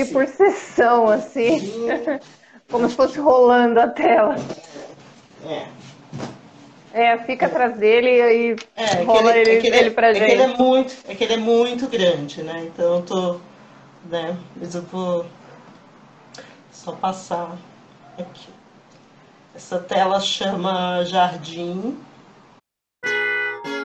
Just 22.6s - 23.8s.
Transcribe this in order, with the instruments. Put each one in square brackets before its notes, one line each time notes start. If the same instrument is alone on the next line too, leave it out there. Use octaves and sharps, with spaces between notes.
[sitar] A#2 G#4 [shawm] B4
[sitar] A#3 C#4 G#4